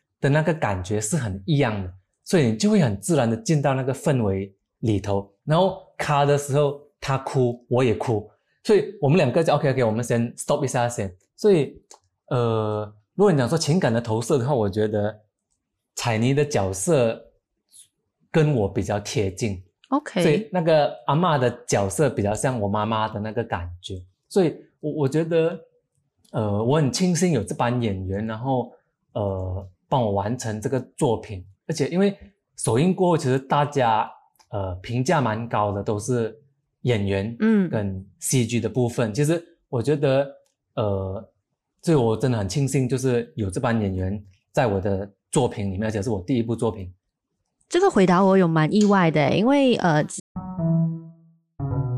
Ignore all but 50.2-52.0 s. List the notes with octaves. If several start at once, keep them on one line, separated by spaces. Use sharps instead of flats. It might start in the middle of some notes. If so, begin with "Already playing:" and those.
F#3
E3
C#3
B2